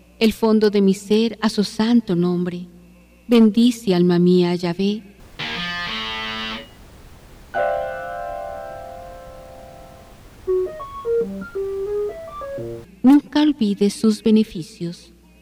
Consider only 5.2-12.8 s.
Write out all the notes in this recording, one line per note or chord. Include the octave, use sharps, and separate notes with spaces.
D#2 A#3
F3
A2 A3
C5 D5 E5 F5 G5 F#6
F#4
D#5
C#6
A#4
G3
F6
G4
G#4
E5
D6
C#5
A#2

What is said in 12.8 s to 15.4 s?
nunca olvides sus beneficios.